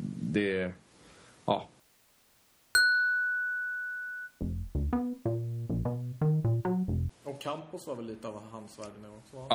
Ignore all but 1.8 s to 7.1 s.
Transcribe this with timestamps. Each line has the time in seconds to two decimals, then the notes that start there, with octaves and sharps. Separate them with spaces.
2.75 F#6
4.41 F1
4.75 D2
4.93 B3
5.25 A#2
5.70 A#1
5.85 B2
6.21 D#3
6.44 A#2
6.65 F#3
6.88 F1